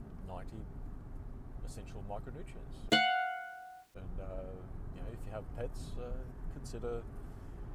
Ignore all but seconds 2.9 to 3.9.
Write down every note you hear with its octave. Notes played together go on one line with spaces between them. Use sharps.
F5 F#5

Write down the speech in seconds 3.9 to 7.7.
And uh, you know, if you have pets, uh, consider